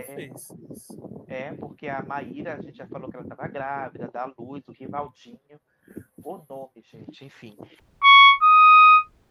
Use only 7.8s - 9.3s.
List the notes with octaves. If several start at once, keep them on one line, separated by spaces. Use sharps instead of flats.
C#6
D#6